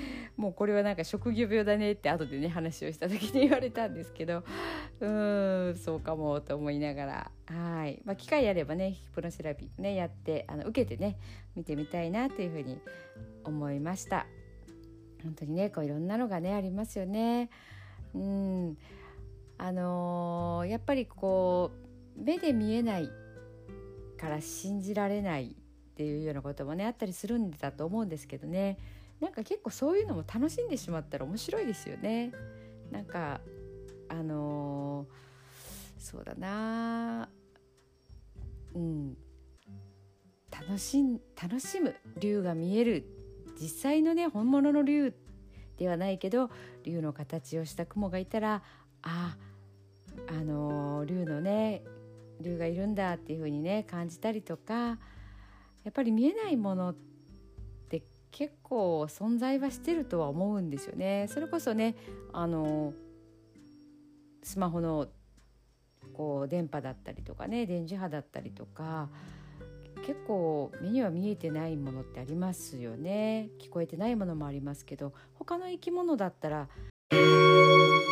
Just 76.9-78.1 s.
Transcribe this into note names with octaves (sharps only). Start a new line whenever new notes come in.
D#3 F#4 C#5 C#6